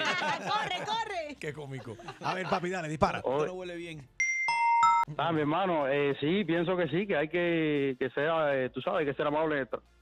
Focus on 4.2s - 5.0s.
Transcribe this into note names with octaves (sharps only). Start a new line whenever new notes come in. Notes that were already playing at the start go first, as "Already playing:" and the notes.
Already playing: C7
A#5
E6